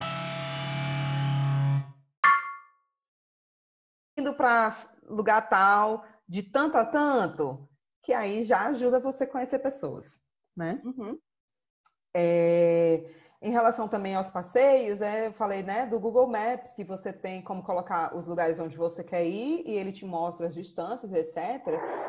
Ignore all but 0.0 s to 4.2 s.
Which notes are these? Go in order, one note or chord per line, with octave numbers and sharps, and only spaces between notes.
C#3 E5
C#6 D6 F6 A6 C7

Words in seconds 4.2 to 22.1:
indo para lugar tal, de tanto a tanto, que aí já ajuda você a conhecer pessoas, né? Uhum. É... Em relação também aos passeios, é, eu falei né, do Google Maps, que você tem como colocar os lugares onde você quer ir e ele te mostra as distâncias, etc.